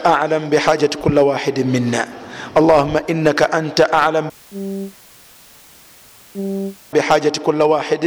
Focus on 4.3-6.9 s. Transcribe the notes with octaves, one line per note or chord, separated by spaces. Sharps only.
G3
G3